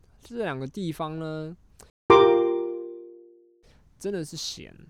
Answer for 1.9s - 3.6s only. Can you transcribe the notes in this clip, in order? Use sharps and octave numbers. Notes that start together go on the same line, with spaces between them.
F4 G4 A#4 A#5 C6 D6